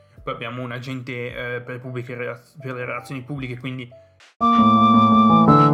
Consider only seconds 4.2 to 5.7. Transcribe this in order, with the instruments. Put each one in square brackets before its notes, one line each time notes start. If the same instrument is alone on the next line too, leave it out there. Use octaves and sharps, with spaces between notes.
[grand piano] A#3 [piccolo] D6
[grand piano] A2
A#3
A2
A2
E3
[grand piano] D3 [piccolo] E6